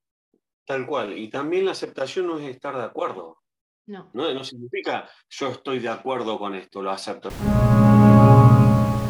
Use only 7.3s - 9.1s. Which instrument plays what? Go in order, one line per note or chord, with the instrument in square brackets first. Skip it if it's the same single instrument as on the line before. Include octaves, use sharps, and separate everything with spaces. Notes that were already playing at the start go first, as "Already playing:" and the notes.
[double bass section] F1 A#1 G#3 C#4